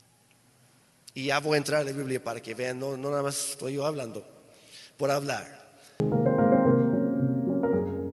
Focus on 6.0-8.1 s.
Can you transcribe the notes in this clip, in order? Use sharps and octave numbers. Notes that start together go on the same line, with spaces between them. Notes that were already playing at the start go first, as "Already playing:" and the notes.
Already playing: C3 D#3 G#3 C4 G#4
C3 A#3 A#4
C4 C5
D#3 G#3 A#3 C4 A#4
C4 C5
C3 A#3 A#4
F#3 C#4
C3
F#3 C#4
A#4
F#2 G#4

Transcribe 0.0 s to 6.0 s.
Y ya voy a entrar en la Biblia para que vean, no, no nada más estoy yo hablando por hablar.